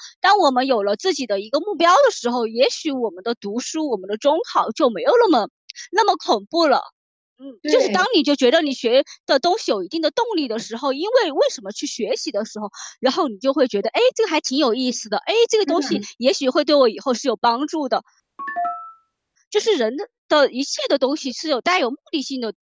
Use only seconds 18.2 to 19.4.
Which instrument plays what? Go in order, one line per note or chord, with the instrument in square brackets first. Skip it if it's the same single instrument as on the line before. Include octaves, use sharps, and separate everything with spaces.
[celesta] C#6
A6
F5
E6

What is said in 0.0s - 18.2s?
当我们有了自己的一个目标的时候，也许我们的读书，我们的中考就没有那么那么恐怖了。嗯，就是当你就觉得你学的东西有一定的动力的时候，因为为什么去学习的时候，然后你就会觉得，哎，这个还挺有意思的，哎，这个东西也许会对我以后是有帮助的。